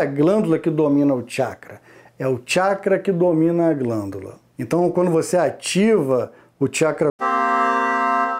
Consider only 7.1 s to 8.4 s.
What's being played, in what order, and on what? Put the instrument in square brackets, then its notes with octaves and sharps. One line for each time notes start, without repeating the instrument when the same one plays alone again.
[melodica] A#3 C4 G4